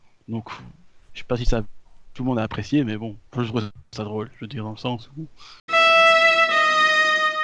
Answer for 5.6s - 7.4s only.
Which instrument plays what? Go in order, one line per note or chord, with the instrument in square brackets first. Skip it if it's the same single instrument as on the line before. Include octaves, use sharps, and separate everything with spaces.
[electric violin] E5
D#5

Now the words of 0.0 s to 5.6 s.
Donc, je sais pas si ça, tout le monde a apprécié, mais bon, je trouve ça drôle, je veux dire, dans le sens où,